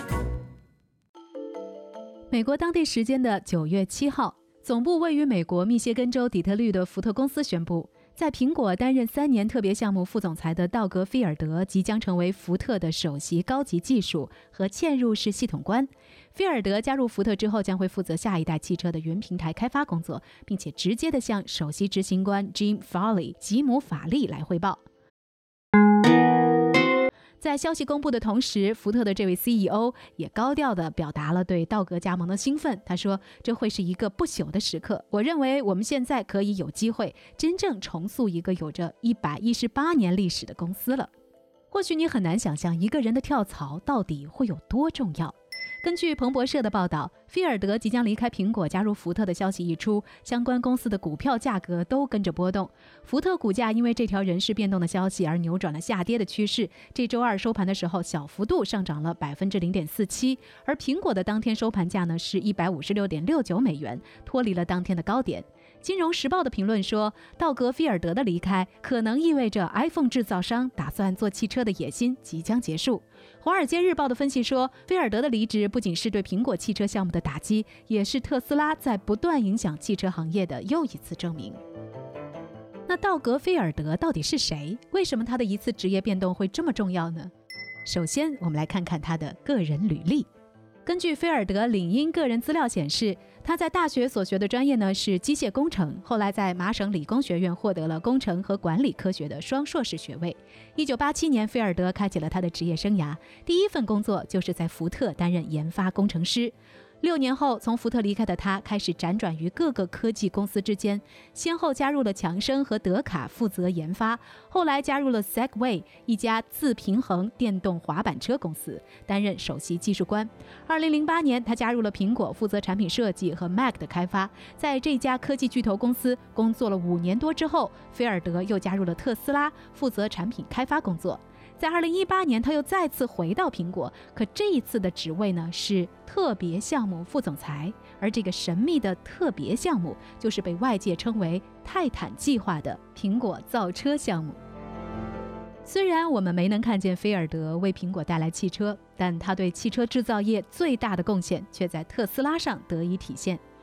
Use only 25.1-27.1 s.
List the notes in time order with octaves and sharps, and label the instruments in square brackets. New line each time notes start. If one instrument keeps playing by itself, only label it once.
[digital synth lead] G#3
[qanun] E3 B3 [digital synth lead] A#4
[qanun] C4 F#4 [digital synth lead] C5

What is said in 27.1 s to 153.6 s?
在消息公布的同时，福特的这位 CEO 也高调地表达了对道格加盟的兴奋。他说：“这会是一个不朽的时刻。我认为我们现在可以有机会真正重塑一个有着一百一十八年历史的公司了。”或许你很难想象一个人的跳槽到底会有多重要。根据彭博社的报道，菲尔德即将离开苹果，加入福特的消息一出，相关公司的股票价格都跟着波动。福特股价因为这条人事变动的消息而扭转了下跌的趋势。这周二收盘的时候，小幅度上涨了百分之零点四七。而苹果的当天收盘价呢，是一百五十六点六九美元，脱离了当天的高点。金融时报的评论说，道格·菲尔德的离开可能意味着 iPhone 制造商打算做汽车的野心即将结束。华尔街日报的分析说，菲尔德的离职不仅是对苹果汽车项目的打击，也是特斯拉在不断影响汽车行业的又一次证明。那道格·菲尔德到底是谁？为什么他的一次职业变动会这么重要呢？首先，我们来看看他的个人履历。根据菲尔德领英个人资料显示，他在大学所学的专业呢是机械工程，后来在麻省理工学院获得了工程和管理科学的双硕士学位。一九八七年，菲尔德开启了他的职业生涯，第一份工作就是在福特担任研发工程师。六年后，从福特离开的他开始辗转于各个科技公司之间，先后加入了强生和德卡负责研发，后来加入了 Segway 一家自平衡电动滑板车公司，担任首席技术官。二零零八年，他加入了苹果，负责产品设计和 Mac 的开发。在这家科技巨头公司工作了五年多之后，菲尔德又加入了特斯拉，负责产品开发工作。在二零一八年，他又再次回到苹果，可这一次的职位呢是特别项目副总裁，而这个神秘的特别项目就是被外界称为“泰坦计划”的苹果造车项目。虽然我们没能看见菲尔德为苹果带来汽车，但他对汽车制造业最大的贡献却在特斯拉上得以体现。